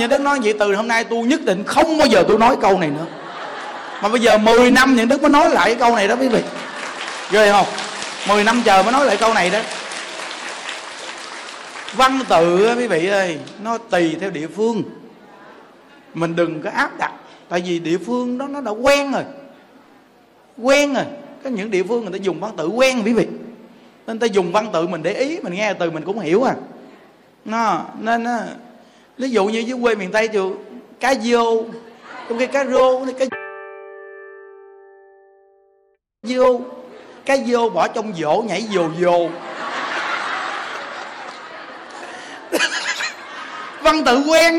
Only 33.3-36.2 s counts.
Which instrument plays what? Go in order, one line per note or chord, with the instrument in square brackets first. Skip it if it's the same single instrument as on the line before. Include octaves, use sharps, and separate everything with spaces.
[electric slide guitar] G4 A4 D5